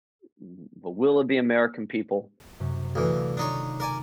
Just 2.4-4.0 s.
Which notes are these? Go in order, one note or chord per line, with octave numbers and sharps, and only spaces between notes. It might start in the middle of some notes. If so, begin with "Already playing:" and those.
F#2 C3 C#4
D2 E3 A3 D5 F5
D#3 D4 D#4 F4 C#5
A#4 D5 G#5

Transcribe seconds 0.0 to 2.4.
the will of the American people.